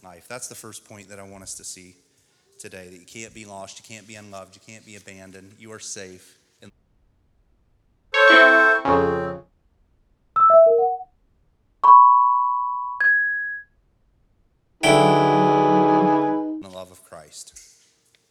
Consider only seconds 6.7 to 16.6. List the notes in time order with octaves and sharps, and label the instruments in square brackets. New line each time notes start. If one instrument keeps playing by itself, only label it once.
[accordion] A4 C5 [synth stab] C#5
[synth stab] C4 E4 C#6
[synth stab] F2 C#3 [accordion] C4
[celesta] E6
E5
A#4
F#5
B5 C#6
G#6
[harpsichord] D3 E4 G5 [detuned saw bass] F#3 [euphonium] D#4 [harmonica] G#4 B4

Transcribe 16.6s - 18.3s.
the love of Christ.